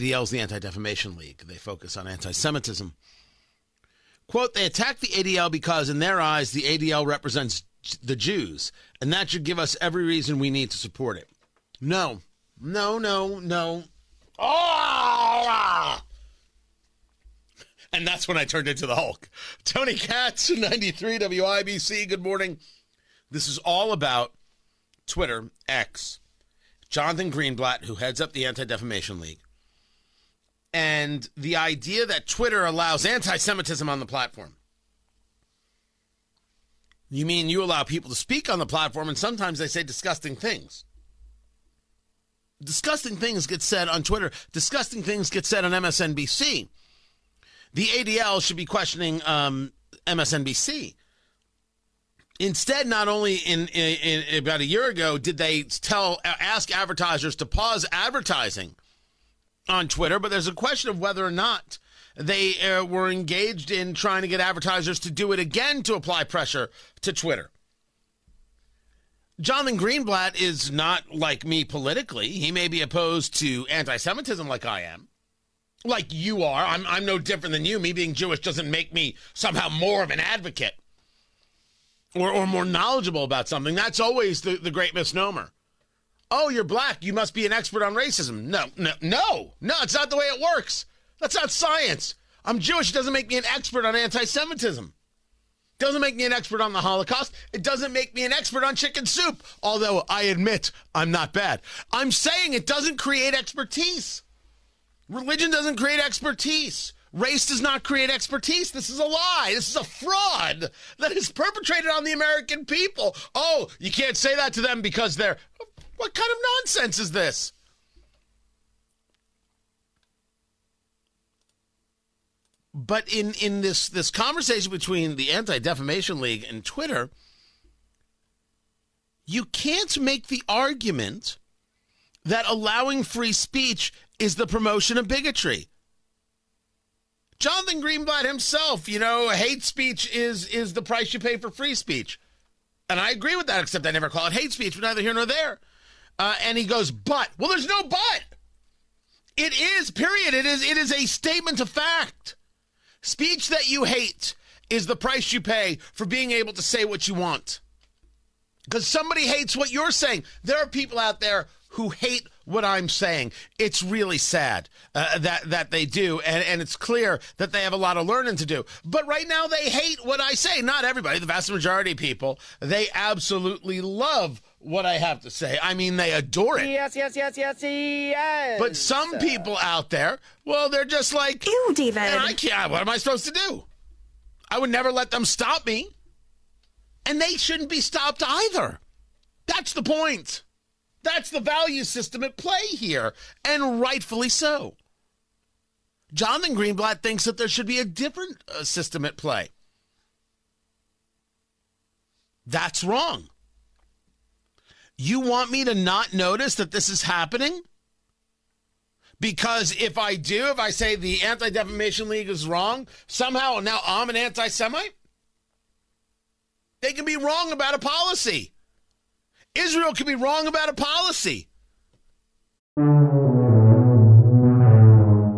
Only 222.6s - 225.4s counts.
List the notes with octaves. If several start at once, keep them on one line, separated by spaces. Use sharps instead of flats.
D3
C#3
B2
A2
B2
A2
B2
B2
B2
A2
G#2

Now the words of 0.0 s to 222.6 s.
ADL is the Anti Defamation League. They focus on anti Semitism. Quote, they attacked the ADL because, in their eyes, the ADL represents the Jews, and that should give us every reason we need to support it. No, no, no, no. Oh! And that's when I turned into the Hulk. Tony Katz, 93 WIBC. Good morning. This is all about Twitter, X, Jonathan Greenblatt, who heads up the Anti Defamation League, and the idea that Twitter allows anti Semitism on the platform. You mean you allow people to speak on the platform and sometimes they say disgusting things? Disgusting things get said on Twitter, disgusting things get said on MSNBC. The ADL should be questioning um, MSNBC. Instead, not only in, in, in, about a year ago did they tell ask advertisers to pause advertising on Twitter, but there's a question of whether or not they uh, were engaged in trying to get advertisers to do it again to apply pressure to Twitter. Jonathan Greenblatt is not like me politically. He may be opposed to anti Semitism like I am, like you are. I'm, I'm no different than you. Me being Jewish doesn't make me somehow more of an advocate or, or more knowledgeable about something. That's always the, the great misnomer. Oh, you're black. You must be an expert on racism. No, no, no, no, it's not the way it works. That's not science. I'm Jewish. It doesn't make me an expert on anti Semitism. Doesn't make me an expert on the Holocaust. It doesn't make me an expert on chicken soup, although I admit I'm not bad. I'm saying it doesn't create expertise. Religion doesn't create expertise. Race does not create expertise. This is a lie. This is a fraud that is perpetrated on the American people. Oh, you can't say that to them because they're. What kind of nonsense is this? But in, in this, this conversation between the Anti Defamation League and Twitter, you can't make the argument that allowing free speech is the promotion of bigotry. Jonathan Greenblatt himself, you know, hate speech is is the price you pay for free speech. And I agree with that, except I never call it hate speech, but neither here nor there. Uh, and he goes, but. Well, there's no but. It is, period. It is, it is a statement of fact. Speech that you hate is the price you pay for being able to say what you want. Because somebody hates what you're saying. There are people out there who hate what I'm saying. It's really sad uh, that that they do, and, and it's clear that they have a lot of learning to do. But right now, they hate what I say. Not everybody, the vast majority of people, they absolutely love what I have to say. I mean, they adore it. Yes, yes, yes, yes, yes. But some people out there, well, they're just like, ew, David. And I can't. What am I supposed to do? I would never let them stop me, and they shouldn't be stopped either. That's the point. That's the value system at play here, and rightfully so. Jonathan Greenblatt thinks that there should be a different uh, system at play. That's wrong. You want me to not notice that this is happening? Because if I do, if I say the Anti Defamation League is wrong, somehow now I'm an anti Semite? They can be wrong about a policy. Israel can be wrong about a policy.